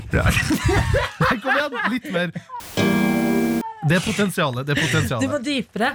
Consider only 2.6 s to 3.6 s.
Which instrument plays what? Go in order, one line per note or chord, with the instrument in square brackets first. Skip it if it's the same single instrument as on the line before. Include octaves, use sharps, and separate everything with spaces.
[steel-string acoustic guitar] E2 A#3 [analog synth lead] G3